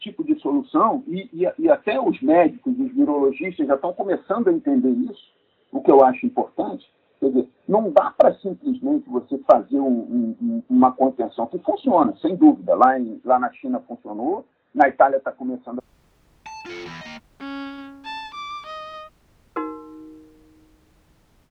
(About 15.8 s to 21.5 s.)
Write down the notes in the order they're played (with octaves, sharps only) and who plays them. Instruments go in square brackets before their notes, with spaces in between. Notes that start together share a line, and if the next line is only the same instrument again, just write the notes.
[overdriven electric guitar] A5
F4 A4
E2
A#3 D#5
[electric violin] C#4
A5
D6
D#5
[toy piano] D#4 F#4 A#4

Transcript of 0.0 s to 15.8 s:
tipo de solução, e, e, e, até os médicos, os virologistas já estão começando a entender isso, o que eu acho importante, quer dizer, não dá para simplesmente você fazer um, um, uma contenção que funciona, sem dúvida. Lá, em, lá na China funcionou, na Itália está começando